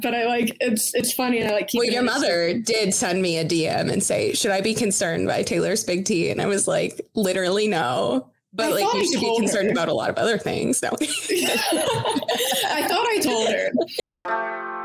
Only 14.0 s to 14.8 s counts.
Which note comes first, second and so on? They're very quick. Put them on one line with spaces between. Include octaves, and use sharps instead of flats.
F3 A3 G4